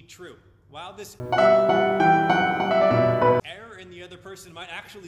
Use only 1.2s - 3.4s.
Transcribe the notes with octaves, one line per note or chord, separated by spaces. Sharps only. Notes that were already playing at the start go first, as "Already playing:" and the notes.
Already playing: B2
F#5
G3 E5
G3 F#5
E3 G5
F#2 F#5
G3 F#5
E5
D5
B2 E5
B2 B4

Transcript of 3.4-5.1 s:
error in the other person might actually